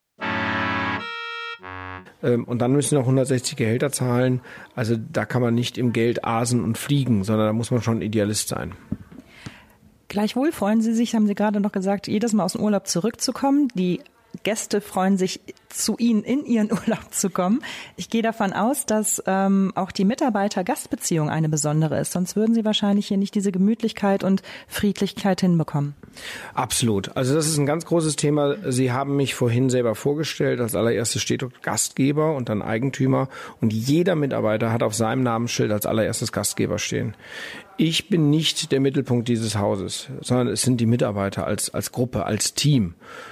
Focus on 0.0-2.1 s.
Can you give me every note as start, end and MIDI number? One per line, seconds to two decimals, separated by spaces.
0.21 0.96 42
0.21 0.96 45
0.21 0.96 57
0.21 0.96 61
0.21 0.96 63
0.21 0.96 64
0.99 1.53 70
0.99 1.53 88
1.61 1.97 42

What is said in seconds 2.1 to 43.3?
ähm, und dann müssen Sie noch 160 Gehälter zahlen. Also da kann man nicht im Geld asen und fliegen, sondern da muss man schon Idealist sein. Gleichwohl freuen Sie sich, haben Sie gerade noch gesagt, jedes Mal aus dem Urlaub zurückzukommen. Die Gäste freuen sich, zu Ihnen in Ihren Urlaub zu kommen. Ich gehe davon aus, dass ähm, auch die Mitarbeiter-Gastbeziehung eine besondere ist. Sonst würden Sie wahrscheinlich hier nicht diese Gemütlichkeit und Friedlichkeit hinbekommen. Absolut. Also das ist ein ganz großes Thema. Sie haben mich vorhin selber vorgestellt. Als allererstes steht Gastgeber und dann Eigentümer. Und jeder Mitarbeiter hat auf seinem Namensschild als allererstes Gastgeber stehen. Ich bin nicht der Mittelpunkt dieses Hauses, sondern es sind die Mitarbeiter als, als Gruppe, als Team